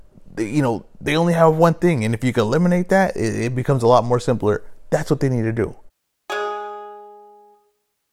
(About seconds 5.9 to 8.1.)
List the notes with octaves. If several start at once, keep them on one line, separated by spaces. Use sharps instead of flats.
G#3 G#4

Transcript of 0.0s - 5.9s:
They, you know, they only have one thing, and if you can eliminate that, it, it becomes a lot more simpler. That's what they need to do.